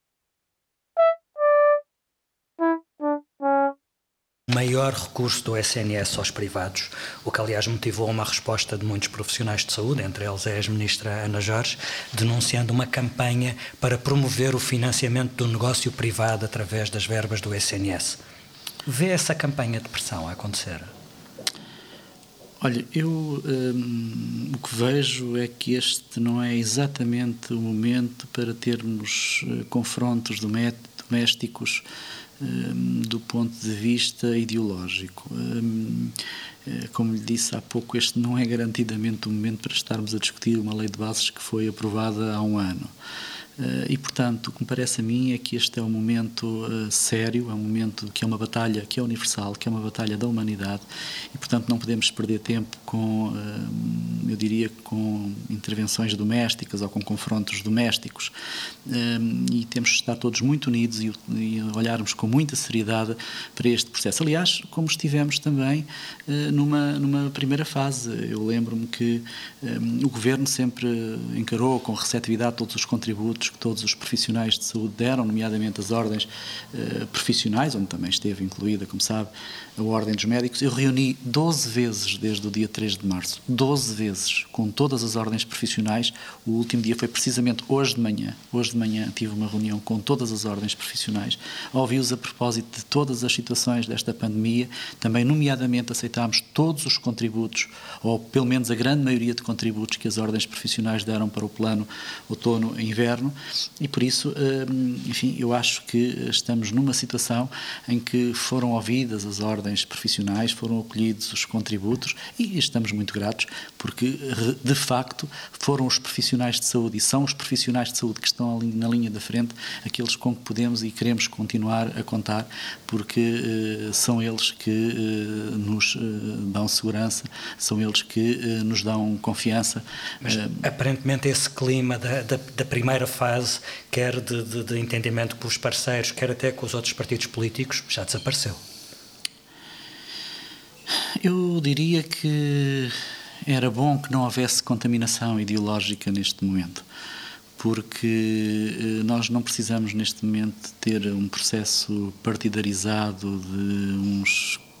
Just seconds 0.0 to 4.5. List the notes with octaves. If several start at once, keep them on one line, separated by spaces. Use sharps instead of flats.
E5
D5
E4
D4
C#4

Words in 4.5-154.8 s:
maior recurso do SNS aos privados, o que aliás motivou uma resposta de muitos profissionais de saúde, entre eles a ex-ministra Ana Jorge, denunciando uma campanha para promover o financiamento do negócio privado através das verbas do SNS. Vê essa campanha de pressão a acontecer? Olha, eu hum, o que vejo é que este não é exatamente o momento para termos uh, confrontos domésticos um, do ponto de vista ideológico. Um, eh, como lhe disse há pouco, este não é garantidamente o momento para estarmos a discutir uma lei de bases que foi aprovada há um ano. Eh, e, portanto, o que me parece a mim é que este é um momento uh, sério, é um momento que é uma batalha que é universal, que é uma batalha da humanidade e, portanto, não podemos perder tempo com, uh, eu diria, com intervenções domésticas ou com confrontos domésticos. E temos de estar todos muito unidos e, e, olharmos com muita seriedade para este processo. Aliás, como estivemos também numa, numa primeira fase. Eu lembro-me que o Governo sempre encarou com receptividade todos os contributos que todos os profissionais de saúde deram, nomeadamente as ordens uh, profissionais, onde também esteve incluída, como sabe, a Ordem dos Médicos. Eu reuni 12 vezes desde o dia 3 de março, 12 vezes, com todas as ordens profissionais. O último dia foi precisamente hoje de manhã. Hoje de manhã tive uma reunião com todas as ordens profissionais. Ouvi-os a propósito de todas as situações desta pandemia. Também, nomeadamente, aceitámos todos os contributos, ou pelo menos a grande maioria de contributos que as ordens profissionais deram para o plano outono e inverno. E por isso, hum, enfim, eu acho que estamos numa situação em que foram ouvidas as ordens profissionais, foram acolhidos os contributos e estamos muito gratos porque, de facto, foram os profissionais de saúde e são os profissionais de saúde que estão ali na linha da frente, aqueles com que podemos e queremos continuar a contar, porque uh, são eles que uh, nos dão segurança, são eles que nos dão confiança. Mas, aparentemente, esse clima da, da, da primeira fase, quer de, de, de entendimento com os parceiros, quer até com os outros partidos políticos, já desapareceu. Eu diria que era bom que não houvesse contaminação ideológica neste momento, porque eh, nós não precisamos neste momento ter um processo partidarizado de uns